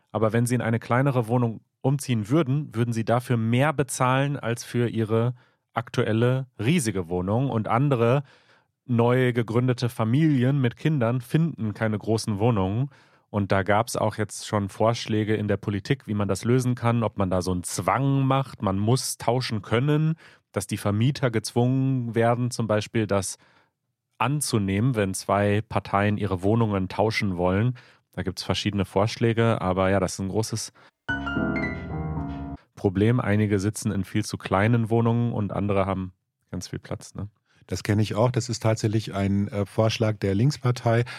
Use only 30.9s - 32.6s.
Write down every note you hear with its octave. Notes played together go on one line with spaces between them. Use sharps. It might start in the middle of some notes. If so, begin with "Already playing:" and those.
C#2 F#6
F6
C3 E3 G#3 B3
C7
F1 B6
D#2 D#3
C#2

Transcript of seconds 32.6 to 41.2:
Problem. Einige sitzen in viel zu kleinen Wohnungen und andere haben ganz viel Platz. Ne? Das kenne ich auch. Das ist tatsächlich ein äh, Vorschlag der Linkspartei,